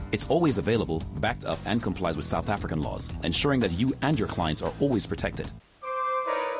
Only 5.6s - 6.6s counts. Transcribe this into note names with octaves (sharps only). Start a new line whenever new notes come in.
C5 D6
D#4 E4 A#4 B4 C#5 D5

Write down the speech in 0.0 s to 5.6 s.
It's always available, backed up, and complies with South African laws, ensuring that you and your clients are always protected.